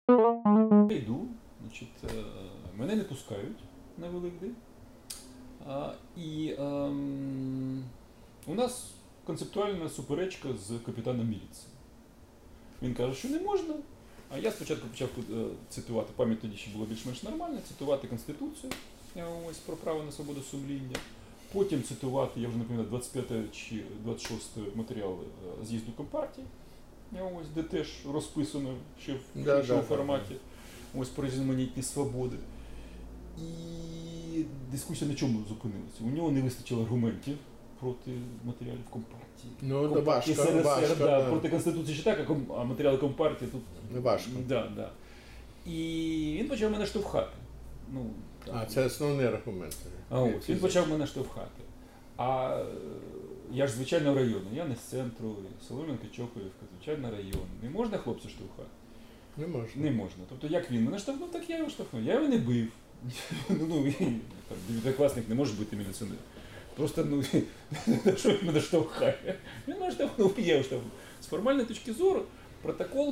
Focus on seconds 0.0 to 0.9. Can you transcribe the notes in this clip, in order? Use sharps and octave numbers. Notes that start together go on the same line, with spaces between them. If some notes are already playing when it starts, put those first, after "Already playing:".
B3
A3
A#3
G#3
A3
G#3